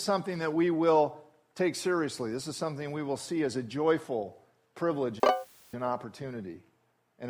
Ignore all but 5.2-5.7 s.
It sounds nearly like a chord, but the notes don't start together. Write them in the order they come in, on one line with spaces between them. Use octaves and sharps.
C5 D5 F#5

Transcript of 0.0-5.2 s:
something that we will take seriously. This is something we will see as a joyful privilege